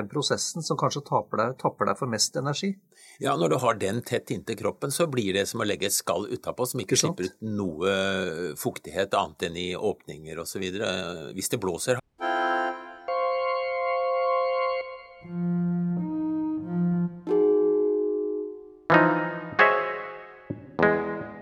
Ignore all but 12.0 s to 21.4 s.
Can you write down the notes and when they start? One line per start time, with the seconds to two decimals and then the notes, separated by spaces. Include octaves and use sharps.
12.21 C4 E4 F4 A4 G5
13.08 C5 F5 C6 C#6
15.24 F3
16.01 D#4
16.62 F3
17.27 D#4 F#4 G#4
18.90 E3 F3 D#4
19.59 F#4 G#4 C5 C#5 D#5 E5
20.79 E2 G#3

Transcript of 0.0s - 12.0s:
den prosessen som kanskje tapper deg, tapper deg, for mest energi. Ja, når du har den tett inntil kroppen, så blir det som å legge et skall utapå som ikke slipper ut noe fuktighet annet enn i åpninger osv. Hvis det blåser